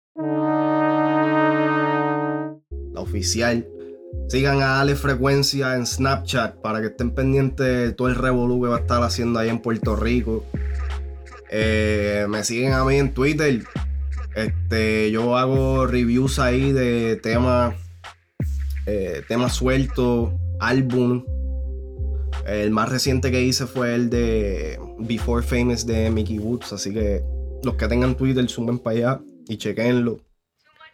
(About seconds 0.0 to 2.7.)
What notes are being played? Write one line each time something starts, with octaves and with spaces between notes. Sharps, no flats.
D3 D#4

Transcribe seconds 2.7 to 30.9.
la oficial. Sigan a Ale Frecuencia en Snapchat para que estén pendientes de todo el revolú que va a estar haciendo ahí en Puerto Rico. Eh, me siguen a mí en Twitter. Este, yo hago reviews ahí de temas, eh, temas sueltos, álbum. El más reciente que hice fue el de Before Famous de Mickey Woods. Así que los que tengan Twitter, suben para allá y chequenlo.